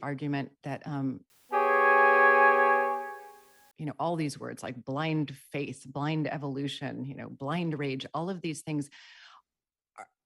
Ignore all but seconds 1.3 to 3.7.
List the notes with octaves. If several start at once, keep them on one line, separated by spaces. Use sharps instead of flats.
B3 G4 G#4 C#5 G#5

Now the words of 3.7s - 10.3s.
you know all these words like blind faith, blind evolution, you know, blind rage, all of these things. Are,